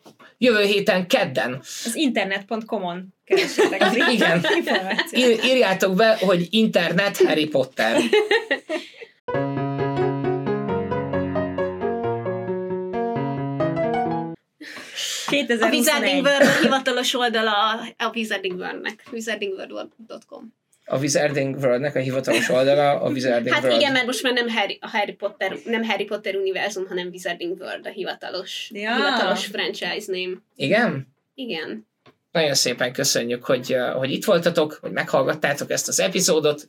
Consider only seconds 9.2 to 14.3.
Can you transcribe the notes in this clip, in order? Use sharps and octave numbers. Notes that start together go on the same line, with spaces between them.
B4
C#3 C#5
C#3
C#3 G#4
F#4
C#3 G#4
C#3 F#4
G#3 G#4
F#2 A#4
C#3 B4
F#2 C#5
F#2 D#5
F#3 C#5
A#3 G#4
A#2 A#4
F#3 C#5
F#3
F#3
A#3
C#3
C#3
E3 D#5
E5
A#3
F#5
E3
G#5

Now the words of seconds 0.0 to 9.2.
Jövő héten kedden. Az internet.com-on. keressetek az Igen. Ír, írjátok be, hogy internet Harry Potter.